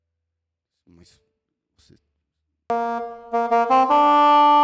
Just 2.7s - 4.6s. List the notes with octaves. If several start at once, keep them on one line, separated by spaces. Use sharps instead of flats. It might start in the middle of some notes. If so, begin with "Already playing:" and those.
Already playing: A#3
A#3
A#3
C4
D4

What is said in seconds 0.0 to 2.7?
Mas você,